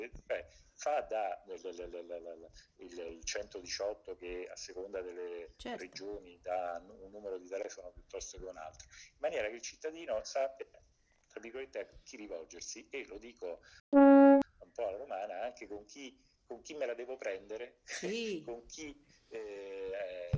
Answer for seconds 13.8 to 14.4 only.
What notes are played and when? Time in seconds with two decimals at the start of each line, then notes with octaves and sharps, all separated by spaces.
13.94 C#4